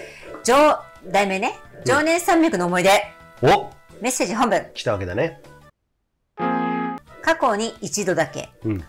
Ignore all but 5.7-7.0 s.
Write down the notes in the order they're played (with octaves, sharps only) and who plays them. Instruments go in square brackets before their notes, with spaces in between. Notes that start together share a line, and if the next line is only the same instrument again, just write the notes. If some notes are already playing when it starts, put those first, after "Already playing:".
[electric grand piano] F3 A#3 C4 [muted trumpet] G#4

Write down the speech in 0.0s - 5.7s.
上、題名ね、常年山脈の思い出、おメッセージ本文。来たわけだね。